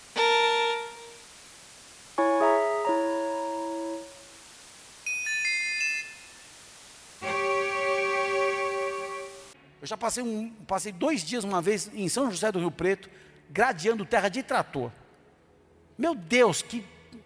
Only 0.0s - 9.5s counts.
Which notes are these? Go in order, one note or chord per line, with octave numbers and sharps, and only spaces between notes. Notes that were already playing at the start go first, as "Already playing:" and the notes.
A#4 A5
E4 C#5 G#5 C#6
G#4 E5 A#5
E4 C#5 A#5
D#7
A6
C7
E7
G4 C#5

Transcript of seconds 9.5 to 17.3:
Eu já passei, um, passei dois dias uma vez em São José do Rio Preto, gradeando terra de trator. Meu Deus, que